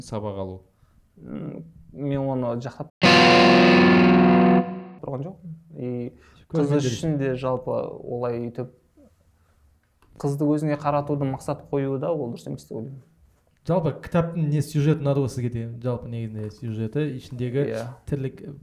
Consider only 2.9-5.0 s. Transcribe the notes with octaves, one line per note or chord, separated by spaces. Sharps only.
F#3 B3 F4